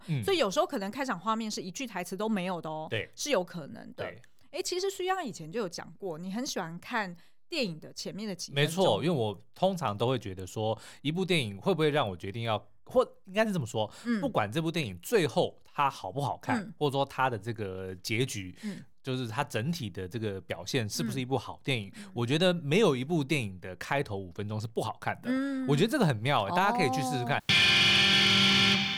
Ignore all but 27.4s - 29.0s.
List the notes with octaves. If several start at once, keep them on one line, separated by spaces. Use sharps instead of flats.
G3 F4